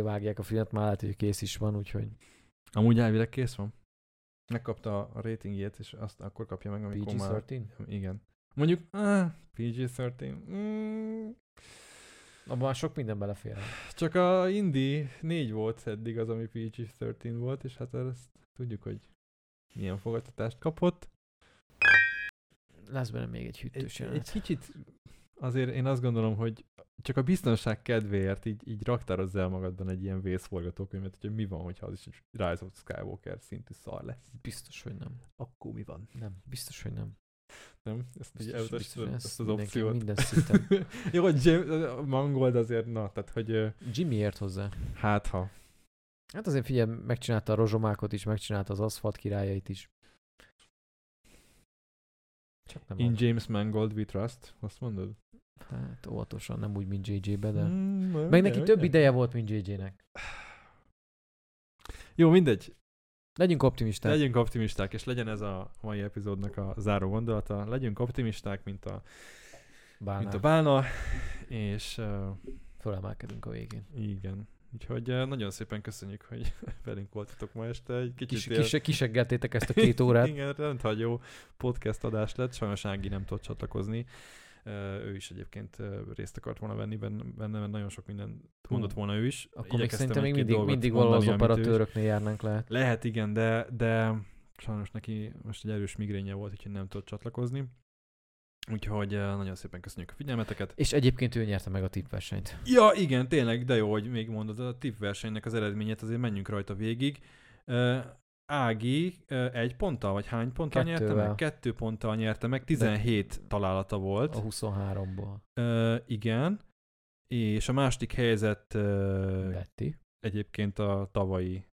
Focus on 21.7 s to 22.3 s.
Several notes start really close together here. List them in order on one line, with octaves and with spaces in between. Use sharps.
D#7 G#6 G6 D7 A#6